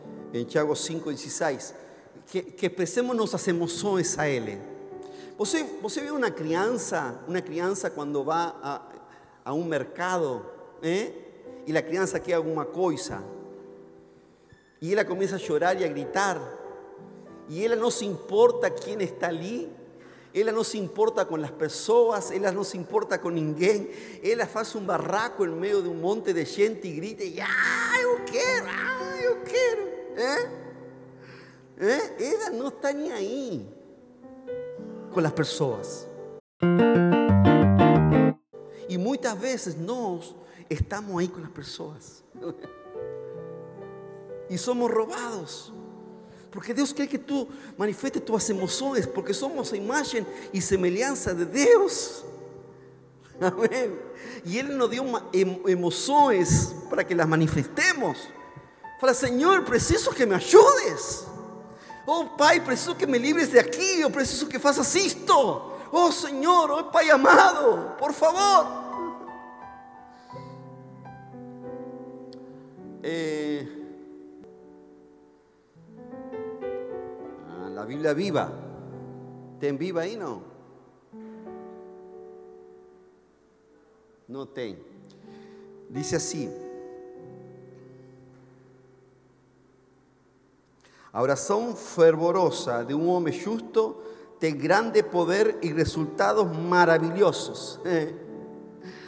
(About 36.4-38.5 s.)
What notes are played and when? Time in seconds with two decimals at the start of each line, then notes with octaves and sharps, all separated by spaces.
36.63 F3
36.79 A#3 D4
36.95 F3
37.12 A#3 D4
37.29 G2
37.45 D#3 A#3 D4 F4
37.62 G2
37.79 D#3 A#3 D4 F4
37.95 D#2
38.12 D#3 A3 C4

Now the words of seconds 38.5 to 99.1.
Y muchas veces nos estamos ahí con las personas. Y somos robados. Porque Dios quiere que tú manifiestes tus emociones, porque somos imagen y semejanza de Dios. Amén. Y Él nos dio em, emociones para que las manifestemos. Para Señor, preciso que me ayudes. Oh Pai, preciso que me libres de aquí. Oh, preciso que hagas esto. Oh Señor, oh Pai amado, por favor. Eh, Biblia viva. ¿Ten viva ahí no? No ten. Dice así. A oração fervorosa de um homem justo tem grande poder e resultados maravilhosos.